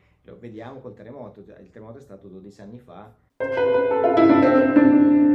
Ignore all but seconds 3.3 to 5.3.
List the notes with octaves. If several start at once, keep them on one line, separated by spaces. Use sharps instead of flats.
C5
B4
B4
A4
F4
E4
D4
C4
C4
D4